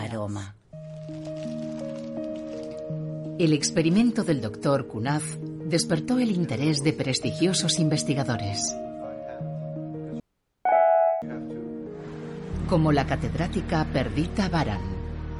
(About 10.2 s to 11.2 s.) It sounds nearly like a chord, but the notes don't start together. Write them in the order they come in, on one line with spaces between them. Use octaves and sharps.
F#5 G#5 E5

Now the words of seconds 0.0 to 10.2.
aroma. El experimento del doctor Kunaf despertó el interés de prestigiosos investigadores,